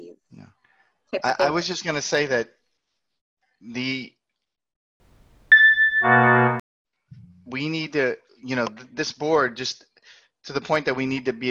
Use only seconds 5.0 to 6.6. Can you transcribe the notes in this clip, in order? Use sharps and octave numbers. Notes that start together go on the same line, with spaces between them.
A6
B2 A#3 F#4